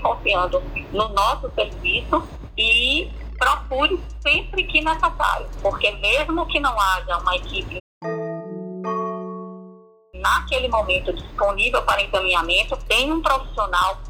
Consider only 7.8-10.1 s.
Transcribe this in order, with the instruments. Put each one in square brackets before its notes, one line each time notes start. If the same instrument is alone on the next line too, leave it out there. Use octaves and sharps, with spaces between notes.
[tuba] E3 [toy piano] A4 E5 A5
[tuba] F#3
[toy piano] A4 E5 A5 C#6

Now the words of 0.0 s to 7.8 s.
confiando no nosso serviço e procure sempre que necessário, porque mesmo que não haja uma equipe